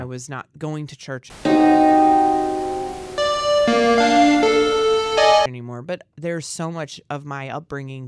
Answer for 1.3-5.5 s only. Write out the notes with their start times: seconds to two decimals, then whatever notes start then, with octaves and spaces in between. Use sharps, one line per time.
1.45 C4 D#4 F#4 G4
3.18 D5
3.68 A#3
3.98 D4 F5
4.43 A4
5.17 D5 D#5 G#5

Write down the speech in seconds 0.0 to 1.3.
I was not going to church